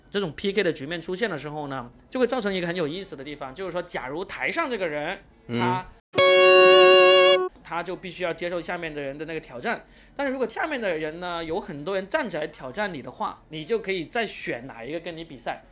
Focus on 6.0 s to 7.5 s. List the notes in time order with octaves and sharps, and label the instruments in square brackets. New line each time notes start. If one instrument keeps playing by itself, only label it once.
[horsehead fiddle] F#4 [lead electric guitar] C#5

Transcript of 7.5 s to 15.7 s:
他就必须要接受下面的人的那个挑战，但是如果下面的人呢，有很多人站起来挑战你的话，你就可以再选哪一个跟你比赛。